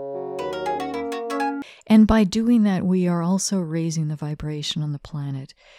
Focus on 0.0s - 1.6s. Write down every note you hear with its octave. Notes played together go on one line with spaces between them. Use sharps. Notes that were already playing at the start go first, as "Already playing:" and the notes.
Already playing: C#3
F#3
D#2 B4
A#4
C#4 G#4
F#4
A#3 E4
F#4
C#4
C#5 E5
G#5